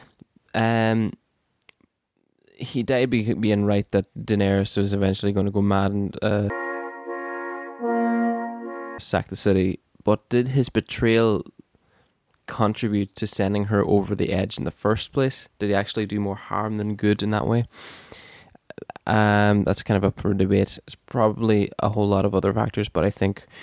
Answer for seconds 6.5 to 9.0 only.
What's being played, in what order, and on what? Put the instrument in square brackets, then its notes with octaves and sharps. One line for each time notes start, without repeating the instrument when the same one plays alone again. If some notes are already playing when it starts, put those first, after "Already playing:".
Already playing: [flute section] C#4 F4 A#4
C#4 F4 A#4
[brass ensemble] A#3 [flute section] C#4 F4 A#4
[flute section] C#4 F4 A#4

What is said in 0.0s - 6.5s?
Um, he died be- being right that Daenerys was eventually going to go mad and uh,